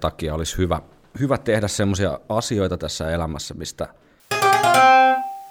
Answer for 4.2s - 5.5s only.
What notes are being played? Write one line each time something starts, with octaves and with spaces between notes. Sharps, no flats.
G#4
G4
G#4
F4
C4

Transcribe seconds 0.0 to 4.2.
takia olisi hyvä, hyvä tehdä semmoisia asioita tässä elämässä, mistä